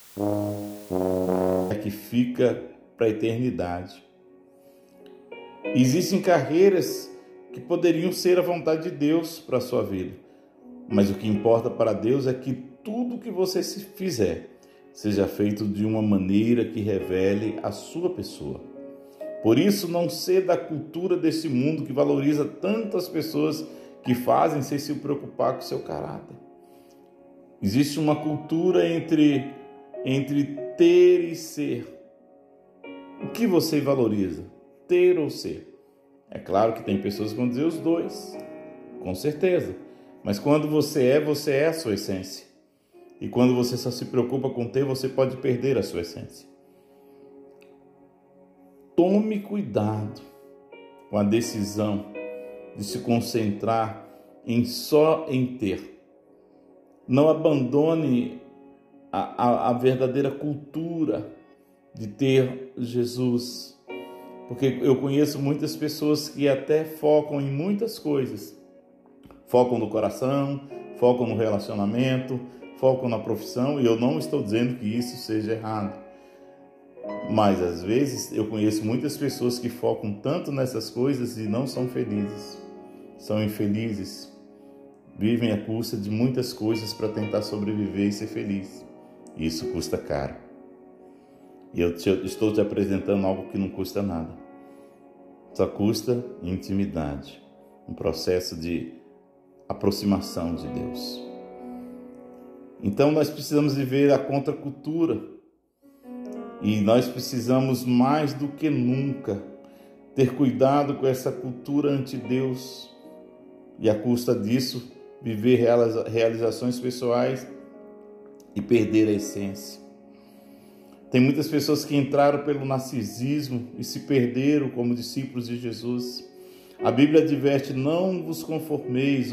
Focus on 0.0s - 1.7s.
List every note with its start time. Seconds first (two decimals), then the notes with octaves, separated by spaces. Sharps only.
0.18 G#2
0.91 F#2
1.27 F#2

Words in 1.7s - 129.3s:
a que fica para a eternidade. Existem carreiras que poderiam ser a vontade de Deus para a sua vida. Mas o que importa para Deus é que tudo que você fizer seja feito de uma maneira que revele a sua pessoa. Por isso, não ser da cultura desse mundo que valoriza tantas pessoas que fazem sem se preocupar com seu caráter. Existe uma cultura entre, entre ter e ser. O que você valoriza? Ter ou ser? É claro que tem pessoas que vão dizer os dois, com certeza. Mas quando você é, você é a sua essência. E quando você só se preocupa com ter, você pode perder a sua essência. Tome cuidado com a decisão de se concentrar em só em ter. Não abandone a, a, a verdadeira cultura de ter Jesus. Porque eu conheço muitas pessoas que até focam em muitas coisas. Focam no coração, focam no relacionamento, focam na profissão, e eu não estou dizendo que isso seja errado. Mas às vezes eu conheço muitas pessoas que focam tanto nessas coisas e não são felizes, são infelizes, vivem à custa de muitas coisas para tentar sobreviver e ser feliz. Isso custa caro. E eu te, estou te apresentando algo que não custa nada, só custa intimidade, um processo de aproximação de Deus. Então nós precisamos viver a contracultura e nós precisamos mais do que nunca ter cuidado com essa cultura ante Deus e a custa disso viver realizações pessoais e perder a essência. Tem muitas pessoas que entraram pelo narcisismo e se perderam como discípulos de Jesus. A Bíblia adverte: não vos conformeis